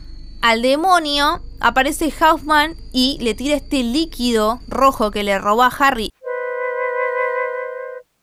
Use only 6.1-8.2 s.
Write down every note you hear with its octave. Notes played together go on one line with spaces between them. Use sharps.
B4 C5 D#5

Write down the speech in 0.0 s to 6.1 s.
al demonio, aparece Hoffman y le tira este líquido rojo que le robó a Harry